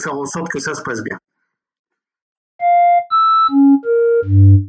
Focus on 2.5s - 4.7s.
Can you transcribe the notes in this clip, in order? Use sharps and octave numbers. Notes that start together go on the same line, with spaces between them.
F5
E6
C#4
A#4
G2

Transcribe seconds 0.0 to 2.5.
faire en sorte que ça se passe bien.